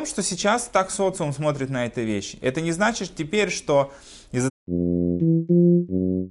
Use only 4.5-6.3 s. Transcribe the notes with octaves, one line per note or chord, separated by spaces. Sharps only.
F2
E3
F3
F#2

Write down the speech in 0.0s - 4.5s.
что сейчас так социум смотрит на эти вещи. Это не значит теперь, что из-за